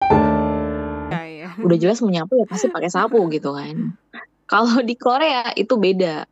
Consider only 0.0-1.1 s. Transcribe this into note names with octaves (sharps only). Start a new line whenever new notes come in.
G5
D#2 D#3 A3 D4 A5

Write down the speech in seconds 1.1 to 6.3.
ya. iya. udah jelas menyapu ya pasti pakai sapu gitu kan kalau di Korea itu beda